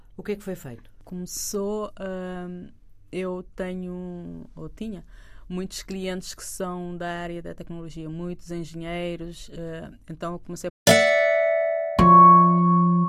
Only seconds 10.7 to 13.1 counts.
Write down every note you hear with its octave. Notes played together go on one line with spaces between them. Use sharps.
D5 E5 F#5
F3 C#5